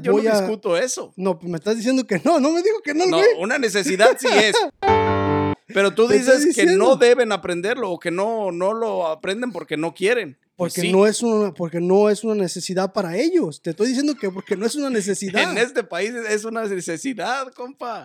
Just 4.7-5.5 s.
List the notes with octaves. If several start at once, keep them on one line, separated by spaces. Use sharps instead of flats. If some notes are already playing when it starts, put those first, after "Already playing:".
G4
G2 A4
G2
D3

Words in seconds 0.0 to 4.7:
Yo no a- discuto eso. No, pues me estás diciendo que no. No me dijo que no, No, güey. una necesidad sí es.